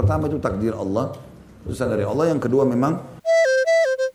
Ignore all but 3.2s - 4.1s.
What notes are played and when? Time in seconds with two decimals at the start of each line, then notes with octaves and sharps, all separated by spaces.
3.26 E5
3.45 C5
3.66 E5
3.85 C5
3.98 C5